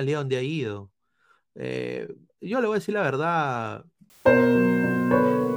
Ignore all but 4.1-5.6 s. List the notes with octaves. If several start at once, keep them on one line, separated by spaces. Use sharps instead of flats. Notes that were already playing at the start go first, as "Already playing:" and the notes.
B2 A#4 C5
F#3
B2
D3 B4 C#5
A#3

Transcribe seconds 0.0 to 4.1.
liga donde ha ido. Eh, yo le voy a decir la verdad,